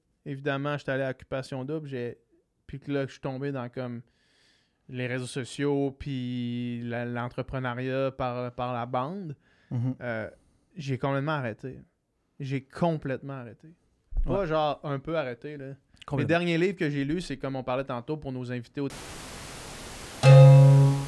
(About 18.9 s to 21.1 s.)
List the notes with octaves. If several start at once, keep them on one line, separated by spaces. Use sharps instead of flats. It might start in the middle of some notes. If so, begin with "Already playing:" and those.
C#3 C5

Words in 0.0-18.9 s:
évidemment, j'étais allé à Occupation Double, j'ai, puis que là, je suis tombé dans, comme, les réseaux sociaux, puis la- l'entrepreneuriat par, par la bande, Mhm. euh, j'ai complètement arrêté. J'ai complètement arrêté. Pas Ouais. genre un peu arrêté, là. Les derniers livres que j'ai lus, c'est comme on parlait tantôt pour nos invités au